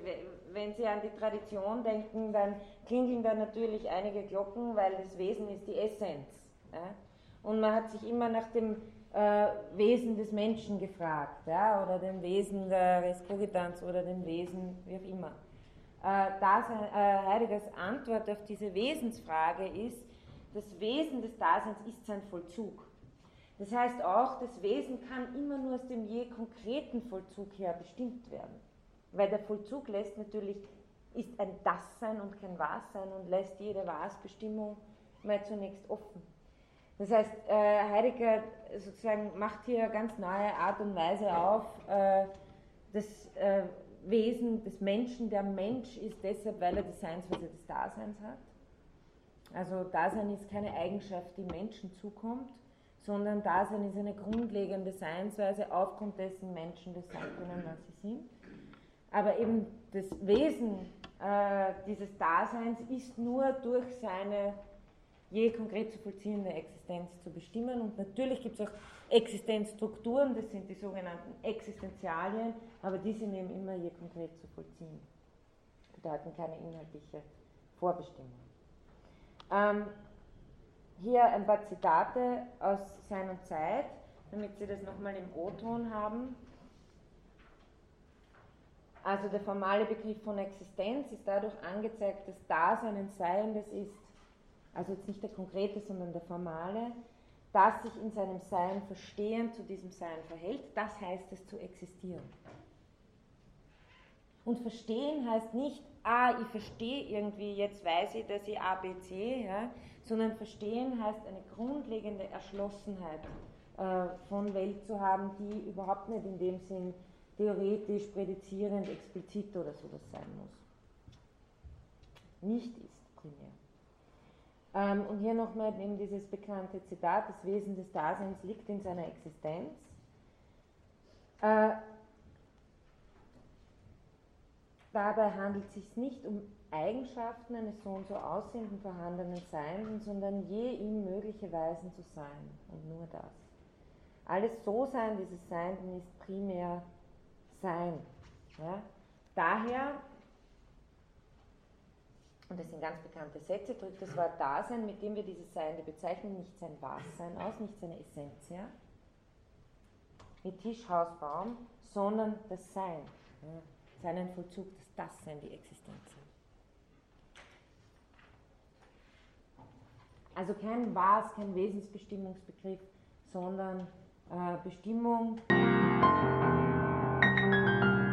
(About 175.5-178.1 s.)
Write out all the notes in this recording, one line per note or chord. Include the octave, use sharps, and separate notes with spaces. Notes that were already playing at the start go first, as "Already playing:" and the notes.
Already playing: C2 C3 F3 A#3 A#6
A#3
F3
F1 C6
C3
E2
F1
F1
C3
C2 A#6
A#6
G3
G#6
A#2 G6
C2 F6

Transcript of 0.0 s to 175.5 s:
wenn Sie an die Tradition denken, dann klingeln da natürlich einige Glocken, weil das Wesen ist die Essenz. Ja? Und man hat sich immer nach dem äh, Wesen des Menschen gefragt, ja? oder dem Wesen der Res Cogitans oder dem Wesen, wie auch immer. Äh, das, äh, Heideggers Antwort auf diese Wesensfrage ist, das Wesen des Daseins ist sein Vollzug. Das heißt auch, das Wesen kann immer nur aus dem je konkreten Vollzug her bestimmt werden. Weil der Vollzug lässt natürlich, ist ein Das-Sein und kein Was-Sein und lässt jede Was-Bestimmung mal zunächst offen. Das heißt, äh, Heidegger sozusagen macht hier ganz neue Art und Weise auf, äh, das äh, Wesen des Menschen. Der Mensch ist deshalb, weil er die Seinsweise des Daseins hat. Also Dasein ist keine Eigenschaft, die Menschen zukommt, sondern Dasein ist eine grundlegende Seinsweise, aufgrund dessen Menschen das sein können, was sie sind. Aber eben das Wesen äh, dieses Daseins ist nur durch seine je konkret zu vollziehende Existenz zu bestimmen. Und natürlich gibt es auch Existenzstrukturen, das sind die sogenannten Existenzialien, aber die sind eben immer je konkret zu vollziehen. Bedeuten keine inhaltliche Vorbestimmung. Ähm, hier ein paar Zitate aus seiner Zeit, damit Sie das nochmal im O-Ton haben. Also der formale Begriff von Existenz ist dadurch angezeigt, dass Dasein ein Seiendes ist, also jetzt nicht der konkrete, sondern der formale, das sich in seinem Sein verstehen zu diesem Sein verhält, das heißt es zu existieren. Und verstehen heißt nicht, ah, ich verstehe irgendwie, jetzt weiß ich, dass ich A, B, C, ja, sondern verstehen heißt eine grundlegende Erschlossenheit äh, von Welt zu haben, die überhaupt nicht in dem Sinn theoretisch, prädizierend, explizit oder sowas sein muss. Nicht ist primär. Ähm, und hier nochmal eben dieses bekannte Zitat, das Wesen des Daseins liegt in seiner Existenz. Äh, Dabei handelt es sich nicht um Eigenschaften eines so und so aussehenden vorhandenen Seienden, sondern je ihm mögliche Weisen zu sein und nur das. Alles So-Sein dieses Seienden ist primär Sein. Ja? Daher, und das sind ganz bekannte Sätze, drückt das Wort Dasein, mit dem wir dieses Seiende bezeichnen, nicht sein Was-Sein aus, nicht seine Essenz, ja? wie Tisch, Haus, Baum, sondern das Sein. Ja? seinen Vollzug, das Dasein, die Existenz. Also kein Was, kein Wesensbestimmungsbegriff, sondern äh, Bestimmung